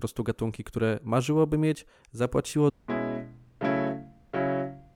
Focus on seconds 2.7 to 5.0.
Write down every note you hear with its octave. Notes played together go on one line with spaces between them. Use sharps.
B2 G#3 C#4 E4
C#3 F#3 A3 C#4 E4
C#3 F#3 C#4 E4